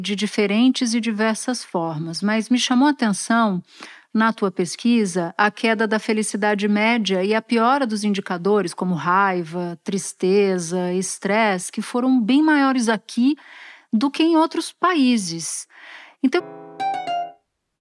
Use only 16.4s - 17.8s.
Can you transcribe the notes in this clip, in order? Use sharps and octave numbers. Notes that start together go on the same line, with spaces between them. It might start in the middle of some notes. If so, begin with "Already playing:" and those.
Already playing: C#3 E3 C4
G5
F#5
F5